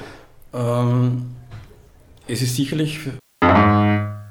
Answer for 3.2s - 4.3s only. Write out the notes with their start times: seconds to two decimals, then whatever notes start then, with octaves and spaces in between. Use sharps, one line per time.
3.42 F2
3.49 F#2
3.55 G#2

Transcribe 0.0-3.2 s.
Ähm, es ist sicherlich